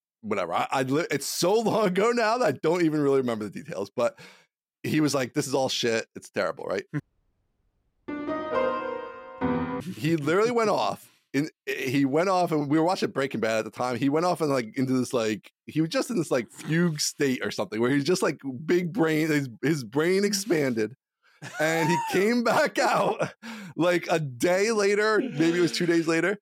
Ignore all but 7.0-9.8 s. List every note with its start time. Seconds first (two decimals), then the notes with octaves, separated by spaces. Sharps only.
8.08 D4
8.27 D#4 D#5
8.51 B3 A#4 C5
9.41 E2 C3 B3